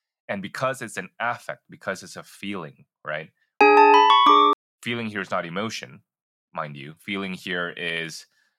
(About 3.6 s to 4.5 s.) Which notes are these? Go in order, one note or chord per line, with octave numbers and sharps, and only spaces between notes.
D4 G#4 G#5
A5
B5
C#6
D4 G#4 D6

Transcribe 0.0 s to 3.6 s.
And because it's an affect, because it's a feeling, right?